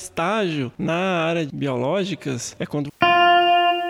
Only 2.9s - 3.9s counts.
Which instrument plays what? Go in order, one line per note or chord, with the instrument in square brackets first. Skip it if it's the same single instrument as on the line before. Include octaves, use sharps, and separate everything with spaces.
[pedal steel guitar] F4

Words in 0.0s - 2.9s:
estágio na área de biológicas é quando